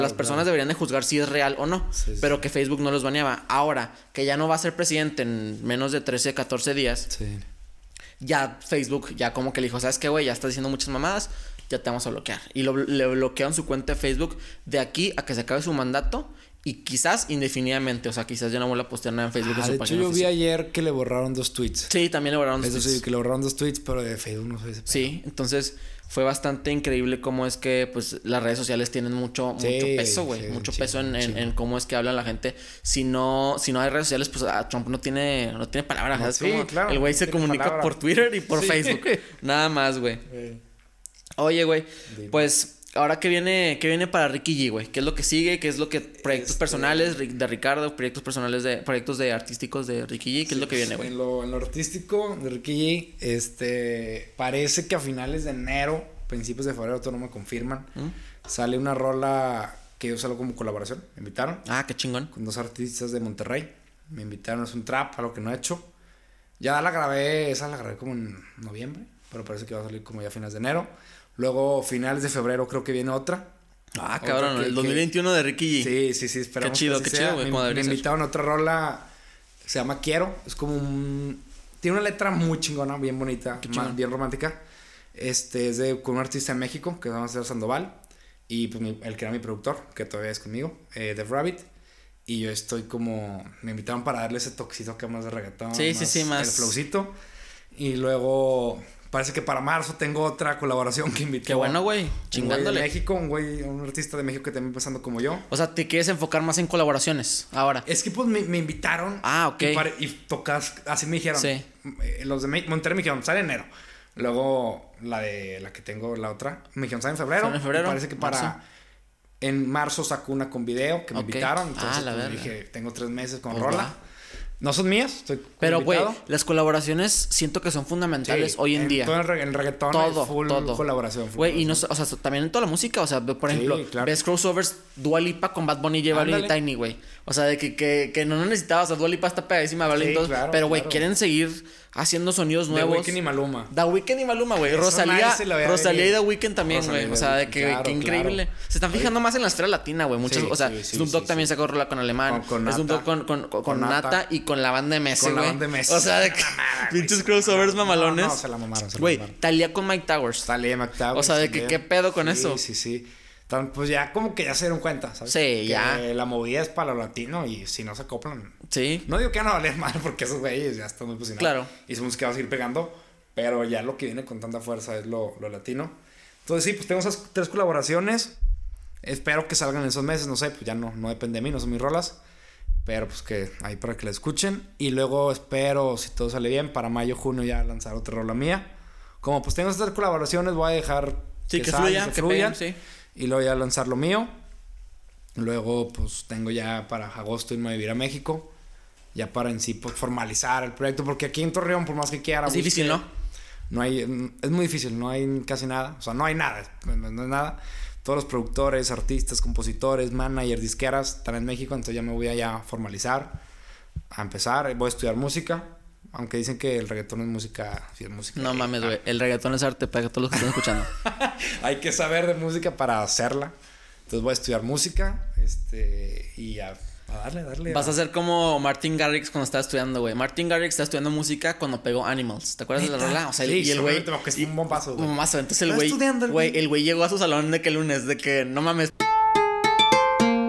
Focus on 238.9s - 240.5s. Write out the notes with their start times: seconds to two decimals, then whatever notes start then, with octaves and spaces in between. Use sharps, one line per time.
239.00 A4
239.35 G#4
239.64 A4
239.79 D6
239.92 C5
240.20 A#3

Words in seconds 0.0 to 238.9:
Claro, las personas claro. deberían de juzgar si es real o no, Sí, sí. pero que Facebook no los baneaba. Ahora, que ya no va a ser presidente en menos de 13, 14 días, Sí. ya Facebook ya como que le dijo, ¿sabes qué, güey? Ya estás diciendo muchas mamadas, ya te vamos a bloquear. Y lo, le bloquearon su cuenta de Facebook de aquí a que se acabe su mandato y quizás indefinidamente, o sea, quizás ya no vuelva a postear nada en Facebook. en Ah, su de hecho, yo vi ayer que le borraron dos tweets. Sí, también le borraron dos Eso sí, que le borraron dos tweets, pero de Facebook no sé. Sí, entonces fue bastante increíble cómo es que pues las redes sociales tienen mucho, Sí, mucho peso, güey. sí, mucho peso en, en- en cómo es que habla la gente. Si no, si no hay redes sociales, pues a Trump no tiene, no tiene palabras. No, ¿sabes? sí, Como claro, el güey no se comunica palabra. por Twitter y por. Facebook. Nada más, güey. Oye, güey, pues ahora que viene, ¿qué viene para Ricky G, güey? ¿Qué es lo que sigue? ¿Qué es lo que proyectos Este- personales de Ricardo, proyectos personales de proyectos de artísticos de Ricky G? ¿Qué es lo que viene, güey? En lo, en lo artístico de Ricky G, este, parece que a finales de enero, principios de febrero, todo no me confirman, ¿Mm? sale una rola que yo salgo como colaboración. Me invitaron Ah, qué chingón. con dos artistas de Monterrey. Me invitaron, es un trap, algo que no he hecho. Ya la grabé, esa la grabé como en noviembre, pero parece que va a salir como ya a finales de enero. Luego, finales de febrero, creo que viene otra. Ah, cabrón, que- el que- 2021 de Ricky G. Sí, sí, sí, esperamos. chido, que así qué chido, sea. güey, Me, me invitaron a otra rola, se llama Quiero. Es como un. Tiene una letra muy chingona, bien bonita, Qué más- bien romántica. Este es de con un artista de México que se llama César Sandoval. Y pues mi- el que era mi productor, que todavía es conmigo, eh, Dev Rabbit. Y yo estoy como. Me invitaron para darle ese toquecito que más de reggaetón. Sí, sí, sí, más- El flowcito. Y luego. Parece que para marzo tengo otra colaboración que invitó. Qué bueno, güey. Un güey de Chingándole. México, un güey, un artista de México que también empezando como yo. O sea, te quieres enfocar más en colaboraciones ahora. Es que pues me, me invitaron. Ah, ok. Y, tocas, así me dijeron. Sí. Eh, Los de Monterrey me dijeron, sale en enero. Luego la de la que tengo, la otra, me dijeron, sale en febrero. En febrero, parece que para. marzo. En marzo sacó una con video que me invitaron. Entonces Ah, la pues, dije, tengo tres meses con Pues Rola. va. No son mías, estoy Pero, güey, las colaboraciones siento que son fundamentales Sí, hoy en, día. Todo el, regga- el reggaetón todo, es full todo. colaboración. Güey, y no, o sea, también en toda la música, o sea, por Sí, ejemplo, claro. ves crossovers Dua Lipa con Bad Bunny, J Balvin y. Tiny, güey. O sea, de que, que, que no necesitabas, o sea, Dua Lipa está pegadísima, Balvin, Sí, claro, pero güey, claro. quieren seguir haciendo sonidos The nuevos. Weeknd y Maluma. The Weeknd y Maluma, güey. Rosalía, Rosalía y. The Weeknd también, güey. O The sea, de que, increíble. Se están fijando más en la esfera latina, güey. Muchos, Sí, o sea, Snoop Dogg también sacó rola con Alemán. Snoop Dogg con. Nata. y con la banda de Messi, Con la güey. banda de Messi. O sea, de que güey, pinches crossovers mamalones. No, no, se la mamaron, se la Güey, mamaron. Talía con Mike Towers. Talía McTowers O sea, de que qué pedo con Sí, eso. Sí, sí. Tan- Pues ya como que ya se dieron cuenta, ¿sabes? Sí, Que ya. La movida es para lo latino y si no se acoplan. Sí. No digo que no valen mal porque esos güeyes ya están muy posicionados. Claro. Y su música va a seguir pegando, pero ya lo que viene con tanta fuerza es lo, lo latino. Entonces sí, pues tengo esas tres colaboraciones. Espero que salgan en esos meses, no sé, pues ya no, no depende de mí, no son mis rolas. Pero pues que ahí para que la escuchen. Y luego espero, si todo sale bien, para mayo, junio ya lanzar otra rola mía. Como pues tengo estas colaboraciones, voy a dejar Sí, que salgan, fluya, que peguen, sí. Y luego ya lanzar lo mío. Luego pues tengo ya para agosto irme a vivir a México. Ya para en sí pues formalizar el proyecto. Porque aquí en Torreón, por más que quiera... Es difícil, ¿no? no hay, es muy difícil, no hay casi nada. O sea, no hay nada, no, no- no hay nada. Todos los productores, artistas, compositores, managers, disqueras están en México, entonces ya me voy allá a formalizar, a empezar. Voy a estudiar música, Aunque dicen que el reggaetón es música, sí es música. No mames, güey. El reggaetón es arte para todos los que están escuchando. Hay que saber de música para hacerla. Entonces voy a estudiar música, este, y a, a darle, darle. Vas a ser como Martin Garrix cuando estaba estudiando, güey. Martin Garrix estaba estudiando música cuando pegó Animals. ¿Te acuerdas de la rola? O sea, Sí, y el güey. es un bombazo, güey. Un bombazo. Entonces el güey. Güey, el güey llegó a su salón de que el lunes, de que no mames,